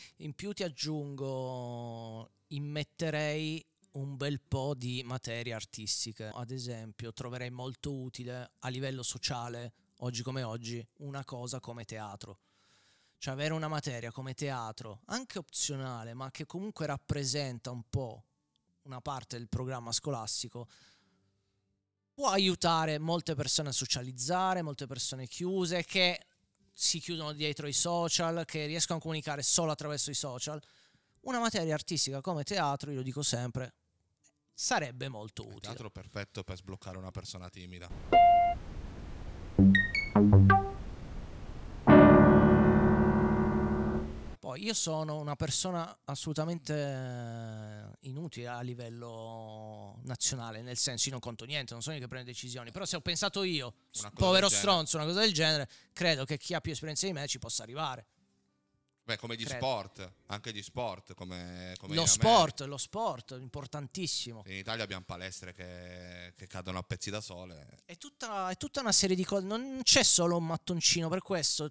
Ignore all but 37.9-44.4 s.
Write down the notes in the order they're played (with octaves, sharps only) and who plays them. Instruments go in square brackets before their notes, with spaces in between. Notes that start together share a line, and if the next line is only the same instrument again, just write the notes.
[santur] F5
[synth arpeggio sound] G2
A#6
C#7
G#2
G2
G4
[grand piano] D1 G#1 D4 D#5